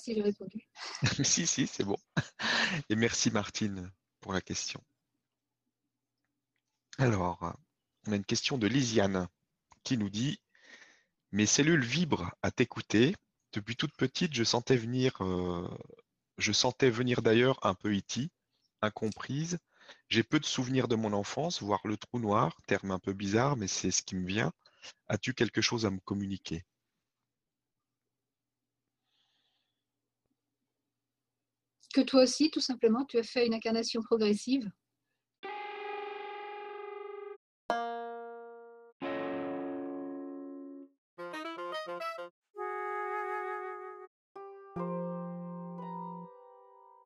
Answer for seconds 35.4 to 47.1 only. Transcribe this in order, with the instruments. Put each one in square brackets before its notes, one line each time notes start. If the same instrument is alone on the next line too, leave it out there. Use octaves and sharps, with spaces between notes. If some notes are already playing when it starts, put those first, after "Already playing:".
[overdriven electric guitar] G4 G#4
[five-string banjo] A#3
[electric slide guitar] C#4 F4 F#4 A4 C#5 D#5
[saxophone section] F3
D#4
E4
F3
D#5
F3
E5
F3
[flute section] F#4 G#4
[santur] G4
[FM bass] F3 [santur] G4 A#4 C5
[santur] B4 A#5